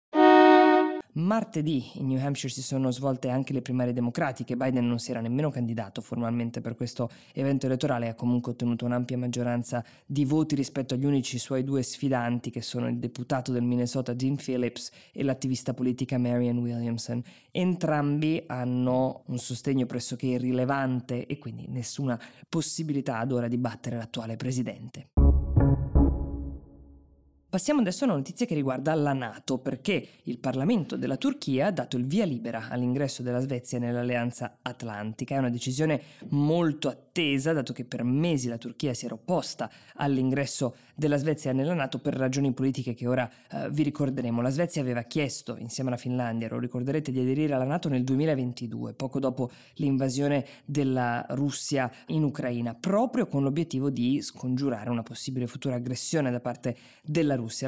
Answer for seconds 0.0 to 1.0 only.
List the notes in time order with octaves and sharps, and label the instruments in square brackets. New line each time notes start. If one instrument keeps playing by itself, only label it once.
[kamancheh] D#4 F#4